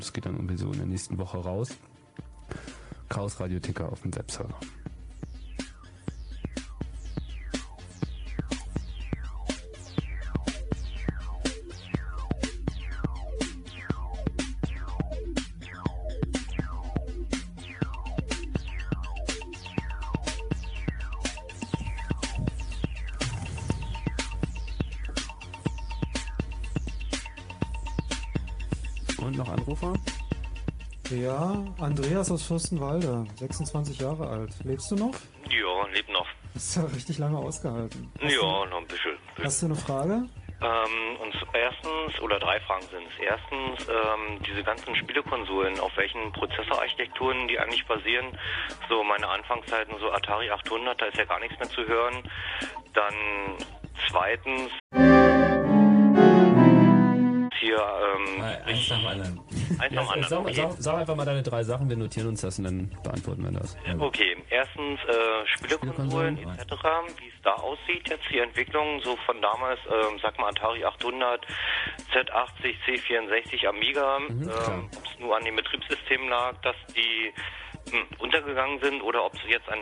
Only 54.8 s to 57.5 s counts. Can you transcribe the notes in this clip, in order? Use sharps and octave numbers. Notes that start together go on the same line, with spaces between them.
D2 E3 C4 G4 C#5 D5
D3 G#3 C#4
D#3 F#3 A3 F4 F#4 G#4
B2 E3 G3 C4 D#4 E4
B3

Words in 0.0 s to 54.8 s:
es geht dann irgendwie so in der nächsten Woche raus. Chaos Radio Ticker auf dem Webserver. Andreas aus Fürstenwalde, 26 Jahre alt. Lebst du noch? Ja, lebt noch. Ist ja richtig lange ausgehalten. Hast ja, du, noch ein bisschen. hast du eine Frage? Ähm, und erstens, oder drei Fragen sind es. Erstens, ähm, diese ganzen Spielekonsolen, auf welchen Prozessorarchitekturen die eigentlich basieren. So meine Anfangszeiten, so Atari 800, da ist ja gar nichts mehr zu hören. Dann zweitens